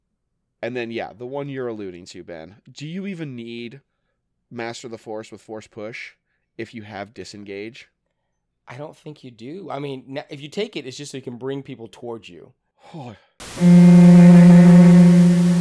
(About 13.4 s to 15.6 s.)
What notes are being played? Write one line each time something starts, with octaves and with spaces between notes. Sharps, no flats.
F3 F#3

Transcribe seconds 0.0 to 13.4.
And then yeah, the one you're alluding to, Ben. Do you even need Master the Force with Force push if you have disengage? I don't think you do. I mean, if you take it, it's just so you can bring people towards you. Oh,